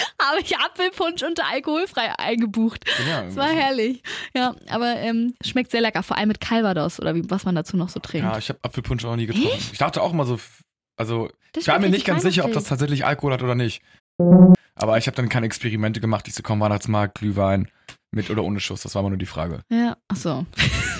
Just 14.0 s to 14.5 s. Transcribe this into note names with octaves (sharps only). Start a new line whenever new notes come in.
F3
F#3